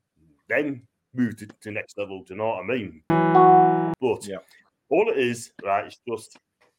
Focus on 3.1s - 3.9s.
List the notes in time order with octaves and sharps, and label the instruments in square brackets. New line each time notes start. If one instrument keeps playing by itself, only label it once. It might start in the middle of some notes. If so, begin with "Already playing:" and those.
Already playing: [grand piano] E3 F#3
[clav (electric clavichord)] F#4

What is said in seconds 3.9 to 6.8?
But yeah. all it is, right, it's just